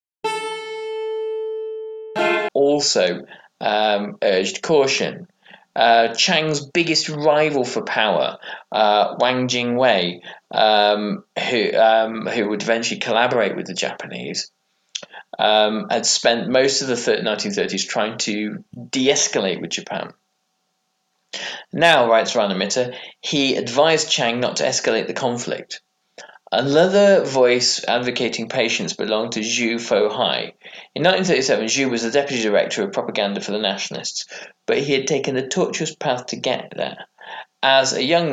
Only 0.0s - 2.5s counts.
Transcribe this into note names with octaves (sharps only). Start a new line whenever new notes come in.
A4
G#3 A3 F4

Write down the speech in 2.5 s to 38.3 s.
also um, urged caution. Uh, Chiang's biggest rival for power, uh, Wang Jingwei, um, who um, who would eventually collaborate with the Japanese, um, had spent most of the 1930s trying to de-escalate with Japan. Now, writes Rana Mitter, he advised Chiang not to escalate the conflict. Another voice advocating patience belonged to Zhu Fohai. In 1937, Zhu was the deputy director of propaganda for the Nationalists, but he had taken the tortuous path to get there. As a young